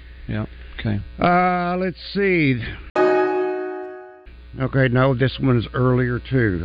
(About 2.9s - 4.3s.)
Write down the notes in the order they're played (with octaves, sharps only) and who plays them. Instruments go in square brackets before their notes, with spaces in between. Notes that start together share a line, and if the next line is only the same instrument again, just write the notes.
[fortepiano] D#4 F#4 D#5 F#5 G#5